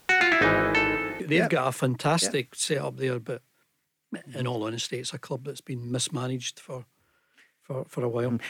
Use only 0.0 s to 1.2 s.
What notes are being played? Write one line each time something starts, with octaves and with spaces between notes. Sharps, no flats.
F#4
F4
E4
G#1 G#2 E3 D#4
A4